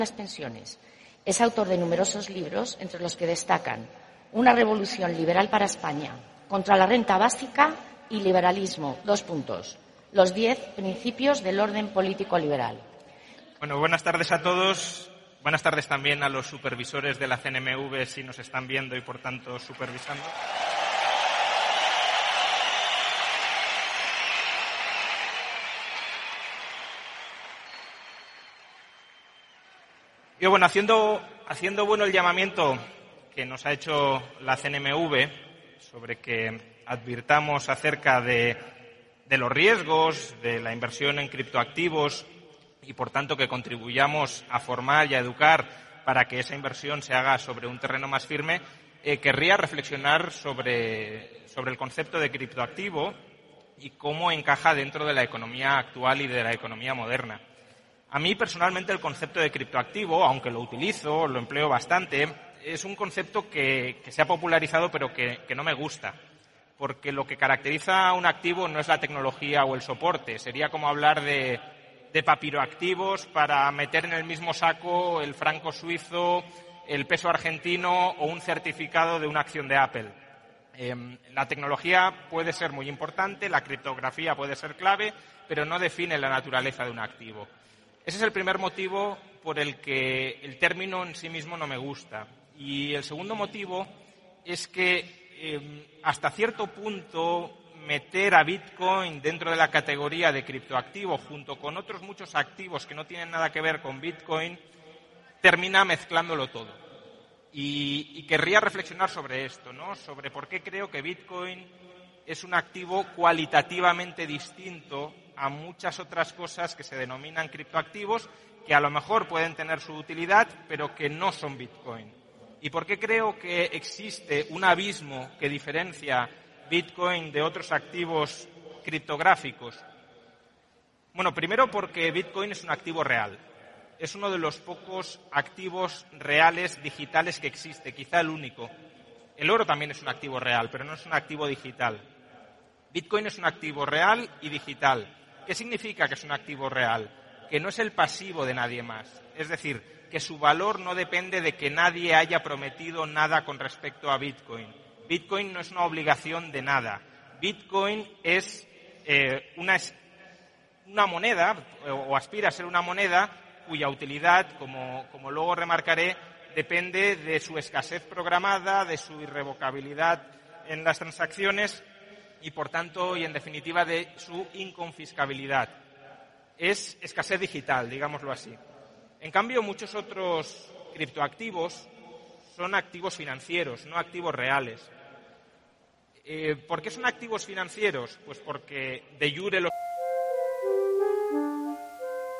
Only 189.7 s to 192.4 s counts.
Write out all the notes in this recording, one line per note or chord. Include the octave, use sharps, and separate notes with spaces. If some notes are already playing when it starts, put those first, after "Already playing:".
Already playing: F5
C5
B4
G4
G#4
D4
F5
C5